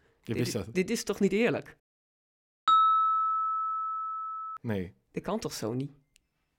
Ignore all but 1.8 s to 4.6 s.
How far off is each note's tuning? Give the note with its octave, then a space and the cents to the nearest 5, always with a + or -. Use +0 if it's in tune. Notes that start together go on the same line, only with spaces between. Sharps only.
E6 -20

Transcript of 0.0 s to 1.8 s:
Je wist dat. dit, dit is toch niet eerlijk?